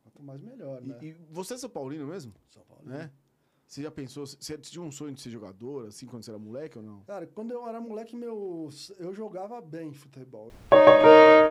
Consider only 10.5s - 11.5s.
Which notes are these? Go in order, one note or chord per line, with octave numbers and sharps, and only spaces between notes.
D#4 C#5
C#5
D#4 A#4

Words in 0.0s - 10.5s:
quanto mais melhor, E, né? e você é São Paulino mesmo? São Paulo. Né? Você já pensou, você tinha um sonho de ser jogador, assim, quando você era moleque ou não? Cara, quando eu era moleque, meu, eu jogava bem futebol.